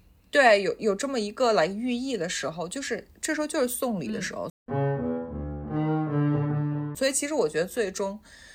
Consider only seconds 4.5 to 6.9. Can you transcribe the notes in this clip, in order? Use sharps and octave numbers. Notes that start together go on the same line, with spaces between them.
C#3
E2
D2
D#3
D3
D3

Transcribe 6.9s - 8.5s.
所以其实我觉得最终，